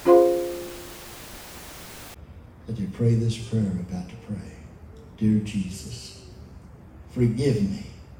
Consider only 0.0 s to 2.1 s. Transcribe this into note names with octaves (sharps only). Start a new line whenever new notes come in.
C#4 F4 G#4 C5 F5 C6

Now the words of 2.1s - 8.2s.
that they pray this prayer I'm about to pray. Dear Jesus, forgive me